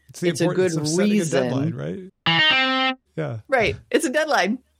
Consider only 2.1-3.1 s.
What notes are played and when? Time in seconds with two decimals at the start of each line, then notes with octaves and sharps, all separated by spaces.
2.27 E3
2.39 D#4
2.51 C4